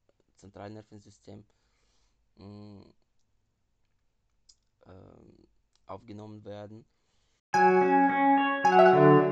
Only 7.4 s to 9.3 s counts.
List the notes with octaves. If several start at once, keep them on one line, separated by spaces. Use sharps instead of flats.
F#3 G#5
C#4
C#4
C#5
F#3 G#5
F#5
E5
F#5
D3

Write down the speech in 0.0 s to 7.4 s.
Zentralnervensystem mm, ähm, aufgenommen werden,